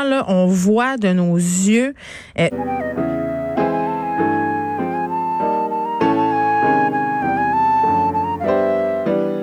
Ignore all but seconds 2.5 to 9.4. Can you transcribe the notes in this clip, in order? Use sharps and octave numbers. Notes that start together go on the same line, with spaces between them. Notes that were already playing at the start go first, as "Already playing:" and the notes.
Already playing: E2 C3 E3 G3 B3
G#5
G5
D#5
E2 C#3 E3 E5
E3 G#3 C4 E4 G#5
G#5
A5
G#5
G2 E3 A3
F3 G#3 C4 F4 G5
G#5
A5
G3 A#3 D#4
A5
A#5
A2 E3 A3 C#4 A5
A5
G#5
C3 D#3 G#3 C#4
G#5
E2 C3 E3 G3 G5
G#5
A5
F#2 D3 F3 A3
A5
A#5
F5
G3 B3 D4 G4 C5 E5
E3 G3 B3 D4